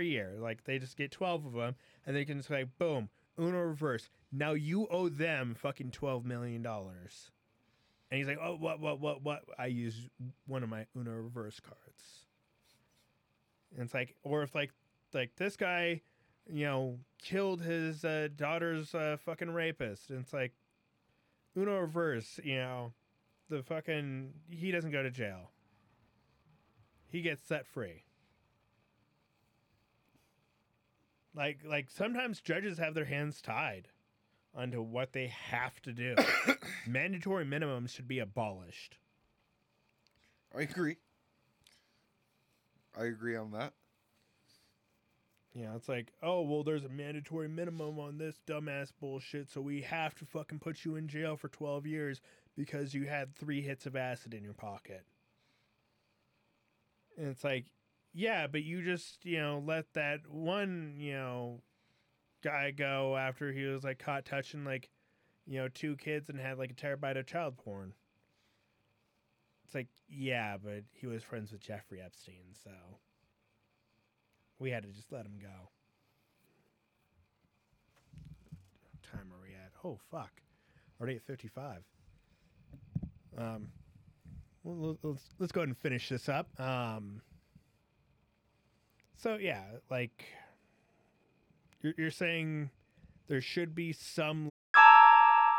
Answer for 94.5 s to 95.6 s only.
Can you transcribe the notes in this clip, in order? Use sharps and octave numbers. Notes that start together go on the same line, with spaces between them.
A5 A#5 D6 E6 G#6